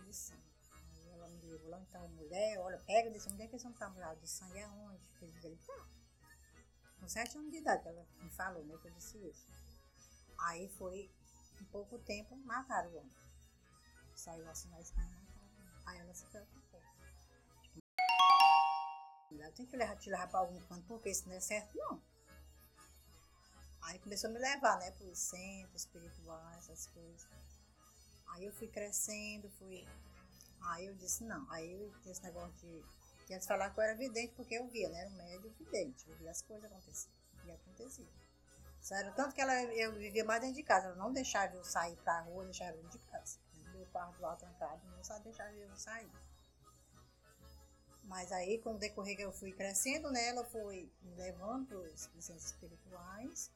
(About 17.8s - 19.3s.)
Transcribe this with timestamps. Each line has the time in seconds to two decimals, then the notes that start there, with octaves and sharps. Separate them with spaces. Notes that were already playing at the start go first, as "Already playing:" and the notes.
17.99 F#5
18.09 A#5
18.19 C#6
18.30 G5
18.40 A#5